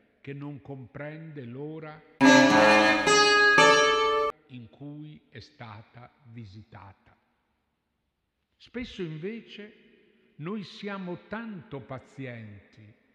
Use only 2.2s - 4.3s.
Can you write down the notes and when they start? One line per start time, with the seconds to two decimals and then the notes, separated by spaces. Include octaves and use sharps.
2.21 C3 D4
2.50 G#2
3.07 G#4
3.58 A4 D5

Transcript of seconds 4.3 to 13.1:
in cui è stata visitata. Spesso invece noi siamo tanto pazienti